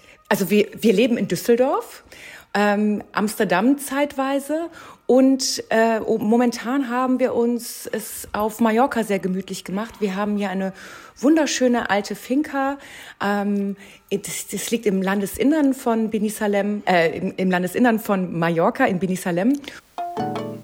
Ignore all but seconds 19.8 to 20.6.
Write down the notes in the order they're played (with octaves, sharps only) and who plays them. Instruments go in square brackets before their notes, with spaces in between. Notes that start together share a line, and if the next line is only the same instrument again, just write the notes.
[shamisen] F4
[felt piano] A#2 D#3 G#3 [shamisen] A4 F#5
[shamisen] A3 D5